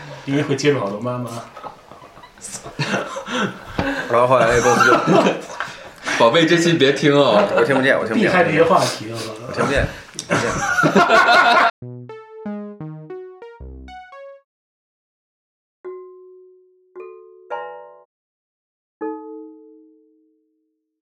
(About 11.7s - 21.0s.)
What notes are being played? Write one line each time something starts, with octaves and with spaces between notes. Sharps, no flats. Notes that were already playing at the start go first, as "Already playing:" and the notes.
B2
A4
G#3
D#3
F#4
A#4
C2
F#5
C#5
F#4
F#4 A4
B4 D5 E5 G#5 A#5 C6
D#4 A4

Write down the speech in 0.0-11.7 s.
因为会接触好多妈妈。然后后来那个公司就，宝贝，这期别听哦。我听不见，我听不见，避开这些话题，我我听不见，听不见，